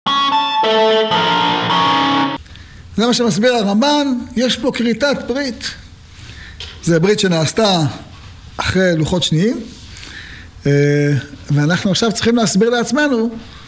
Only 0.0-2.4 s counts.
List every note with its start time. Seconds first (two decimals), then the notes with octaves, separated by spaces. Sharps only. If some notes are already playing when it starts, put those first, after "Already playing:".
0.07 C#4
0.32 A5
0.64 A4 E5
1.11 F3 A#4
1.70 C#4 D#4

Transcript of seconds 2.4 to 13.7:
זה מה שמסביר הרמב"ן, יש פה כריתת ברית. זה ברית שנעשתה אחרי לוחות שניים, אה, ואנחנו עכשיו צריכים להסביר לעצמנו